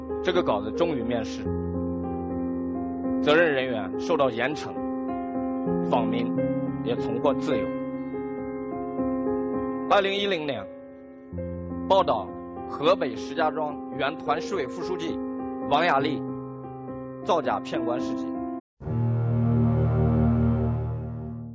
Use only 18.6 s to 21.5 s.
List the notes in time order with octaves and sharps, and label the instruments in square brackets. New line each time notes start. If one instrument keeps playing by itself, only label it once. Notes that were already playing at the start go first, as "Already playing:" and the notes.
[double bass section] D#2 A#2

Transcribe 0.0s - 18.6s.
这个稿子终于面世，责任人员受到严惩，访民也重获自由。二零一零年，报道河北石家庄原团市委副书记王亚丽造假骗官事迹，